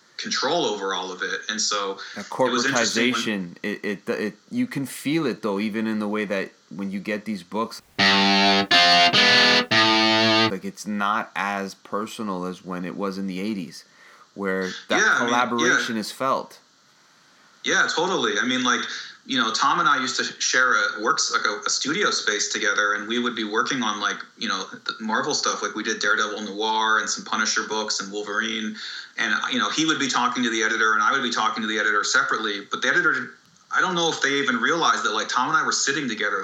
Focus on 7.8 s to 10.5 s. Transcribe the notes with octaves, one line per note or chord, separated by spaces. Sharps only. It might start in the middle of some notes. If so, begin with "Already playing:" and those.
G2
C4 F4
G#3 B3
A2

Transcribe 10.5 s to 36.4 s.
like it's not as personal as when it was in the 80s where that Yeah, I mean, yeah. collaboration is felt Yeah, totally. I mean, like, you know, Tomm and I used to share a works like a, a studio space together, and we would be working on like, you know, Marvel stuff. Like we did Daredevil Noir and some Punisher books and Wolverine, and you know, he would be talking to the editor, and I would be talking to the editor separately. But the editor, I don't know if they even realized that like Tomm and I were sitting together